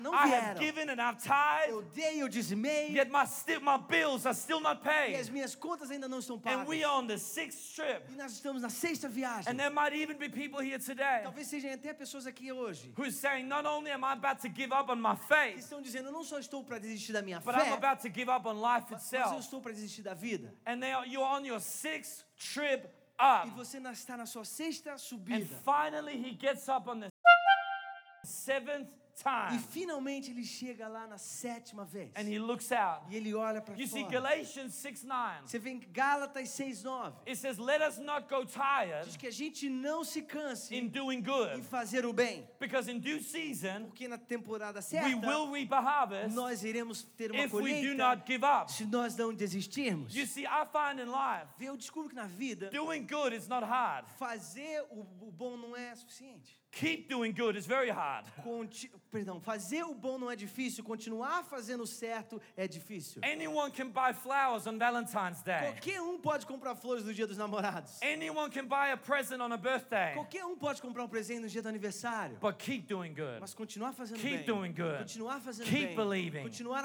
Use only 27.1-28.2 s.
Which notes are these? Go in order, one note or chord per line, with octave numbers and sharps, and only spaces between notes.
F5
G5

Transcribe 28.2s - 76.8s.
seventh E time finalmente ele chega lá na sétima vez. and he looks out. E ele olha para You see, fora. Galatians 6 9. Você vê em Gálatas 6:9. It says, Let us not go tired Diz que a gente não se canse in doing em good, fazer o bem, because in due season, porque na temporada we certa will reap a harvest nós iremos ter uma if we do colheita not give up. se nós não desistirmos. You see, I find in life, Eu descubro que na vida doing good is not hard. fazer o bom não é suficiente. Keep doing good is very hard. Conti- Perdão, fazer o bom não é difícil, continuar fazendo o certo é difícil. Anyone can buy flowers on Valentine's Day. Qualquer um pode comprar flores no dia dos namorados. Anyone can buy a present on a birthday. Qualquer um pode comprar um presente no dia do aniversário. But keep doing good. Mas continuar fazendo Keep bem. doing good. Continuar fazendo Keep bem. believing. Continuar